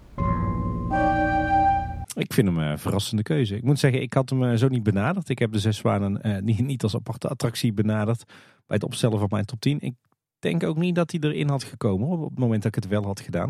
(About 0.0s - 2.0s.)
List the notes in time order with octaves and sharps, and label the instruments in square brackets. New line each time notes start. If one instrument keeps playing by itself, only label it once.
[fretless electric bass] E1 A#1 E2 [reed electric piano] G2 C#5 C6
[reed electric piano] D#4 C#5 D5 [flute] G5